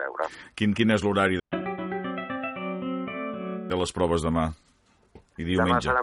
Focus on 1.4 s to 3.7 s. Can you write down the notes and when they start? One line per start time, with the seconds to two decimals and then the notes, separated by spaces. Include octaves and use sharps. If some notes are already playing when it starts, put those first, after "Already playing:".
1.53 F#3 E4
1.66 G4
1.78 F#3 E4
1.92 G4
2.04 C4 D5
2.18 E5
2.30 C4 D5
2.43 E5
2.56 F#3 D5
2.82 C4
3.07 A3 D5
3.33 F#3